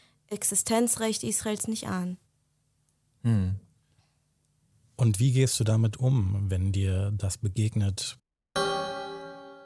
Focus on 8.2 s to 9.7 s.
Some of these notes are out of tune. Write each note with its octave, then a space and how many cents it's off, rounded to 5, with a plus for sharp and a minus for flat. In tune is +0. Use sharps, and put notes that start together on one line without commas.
C#4 +0 G4 +10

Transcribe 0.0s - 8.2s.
Existenzrecht Israels nicht an. Hm. Und wie gehst du damit um, wenn dir das begegnet?